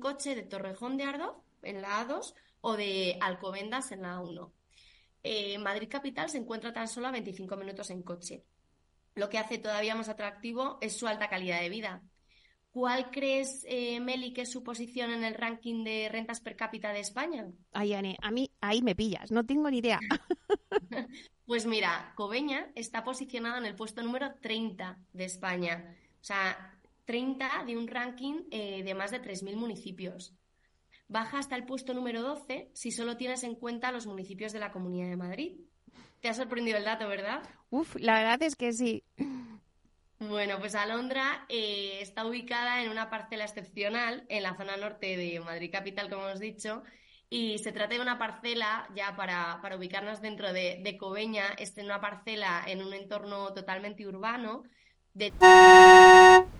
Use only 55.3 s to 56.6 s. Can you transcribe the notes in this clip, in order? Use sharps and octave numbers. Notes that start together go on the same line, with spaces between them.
F#4 A#5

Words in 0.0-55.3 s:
coche de Torrejón de Ardoz, en la A2, o de Alcobendas, en la A1. Eh, Madrid Capital se encuentra tan solo a 25 minutos en coche. Lo que hace todavía más atractivo es su alta calidad de vida. ¿Cuál crees, eh, Meli, que es su posición en el ranking de rentas per cápita de España? Ay, Anne, a mí ahí me pillas, no tengo ni idea. pues mira, Coveña está posicionada en el puesto número 30 de España. O sea, 30 de un ranking eh, de más de 3.000 municipios. Baja hasta el puesto número 12 si solo tienes en cuenta los municipios de la Comunidad de Madrid. Te ha sorprendido el dato, ¿verdad? Uf, la verdad es que sí. Bueno, pues Alondra eh, está ubicada en una parcela excepcional en la zona norte de Madrid Capital, como hemos dicho, y se trata de una parcela, ya para, para ubicarnos dentro de, de Coveña, es una parcela en un entorno totalmente urbano de